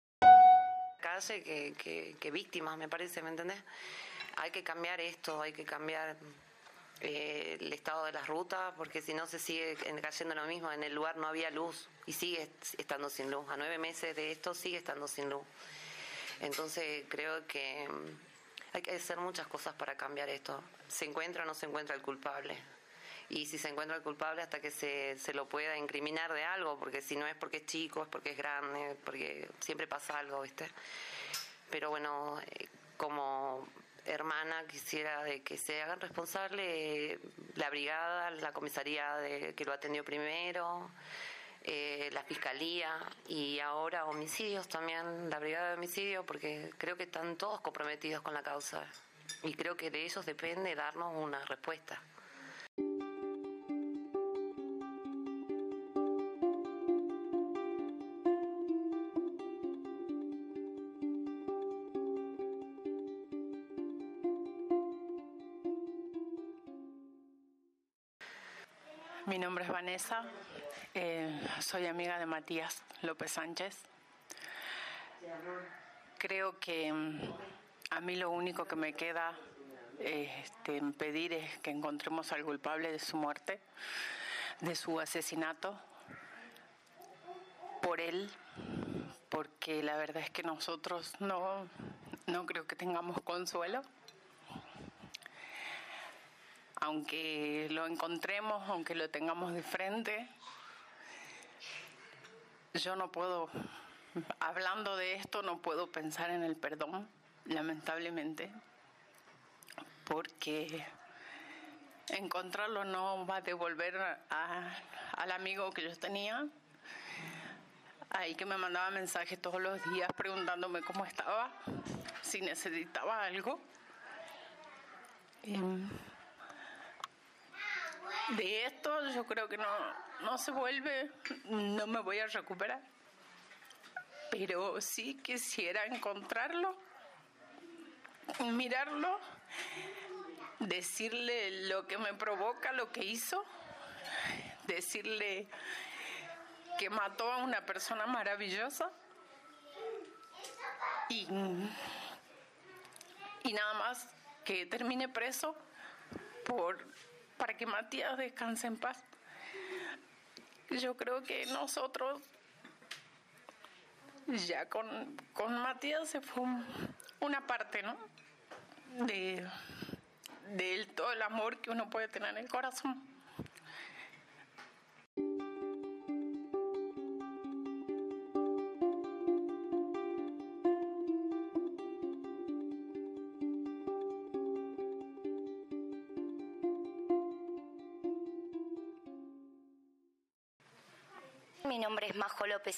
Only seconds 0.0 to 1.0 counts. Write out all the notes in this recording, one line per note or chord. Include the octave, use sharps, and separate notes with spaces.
F#5